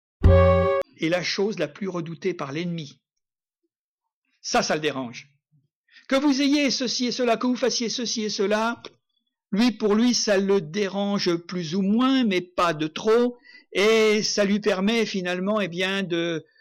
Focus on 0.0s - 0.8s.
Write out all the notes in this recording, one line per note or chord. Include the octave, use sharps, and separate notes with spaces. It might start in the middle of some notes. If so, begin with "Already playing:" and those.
F2 G4 C#5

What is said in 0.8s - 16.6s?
est la chose la plus redoutée par l'ennemi. Ça, ça le dérange. Que vous ayez ceci et cela, que vous fassiez ceci et cela, lui, pour lui, ça le dérange plus ou moins, mais pas de trop, et ça lui permet finalement, eh bien, de,